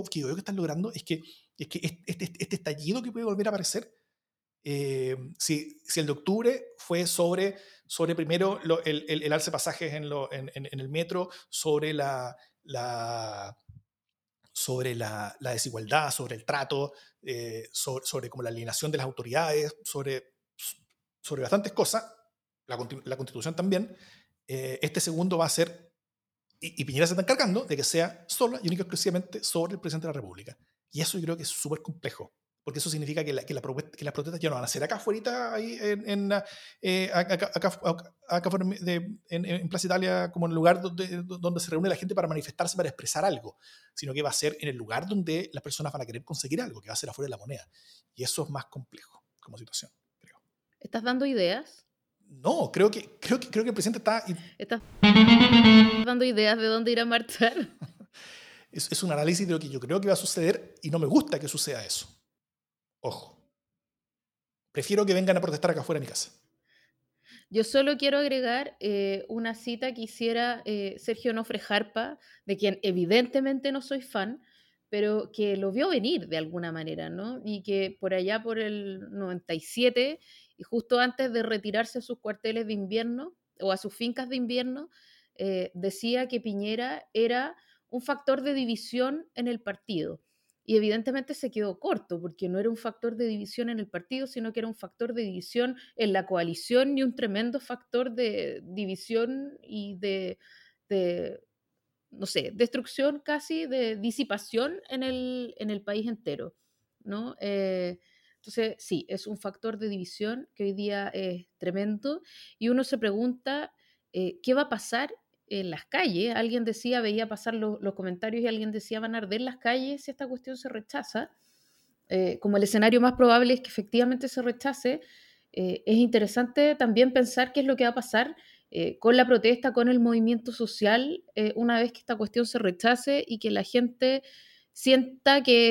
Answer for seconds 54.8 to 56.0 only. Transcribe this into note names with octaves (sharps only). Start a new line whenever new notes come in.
G#3
A3
A#3
B3
A#3
A3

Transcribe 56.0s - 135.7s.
dando ideas de dónde ir a marchar? es, es un análisis de lo que yo creo que va a suceder y no me gusta que suceda eso. Ojo. Prefiero que vengan a protestar acá afuera de mi casa. Yo solo quiero agregar eh, una cita que hiciera eh, Sergio Nofre Jarpa, de quien evidentemente no soy fan, pero que lo vio venir de alguna manera, ¿no? Y que por allá por el 97, y justo antes de retirarse a sus cuarteles de invierno o a sus fincas de invierno, eh, decía que Piñera era un factor de división en el partido y evidentemente se quedó corto, porque no era un factor de división en el partido, sino que era un factor de división en la coalición y un tremendo factor de división y de, no sé, destrucción casi, de disipación en el, en el país entero. ¿no? Eh, entonces, sí, es un factor de división que hoy día es tremendo y uno se pregunta eh, qué va a pasar en las calles. Alguien decía, veía pasar los comentarios y alguien decía, van a arder las calles si esta cuestión se rechaza. Eh, como el escenario más probable es que efectivamente se rechace, eh, es interesante también pensar qué es lo que va a pasar eh, con la protesta, con el movimiento social, una vez que esta cuestión se rechace y que la gente sienta que